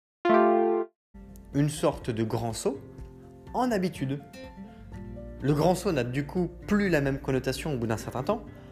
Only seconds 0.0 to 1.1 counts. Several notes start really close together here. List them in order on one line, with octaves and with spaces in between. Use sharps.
F4 A3 G4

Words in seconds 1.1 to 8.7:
une sorte de grand saut en habitude. Le grand saut n'a du coup plus la même connotation au bout d'un certain temps,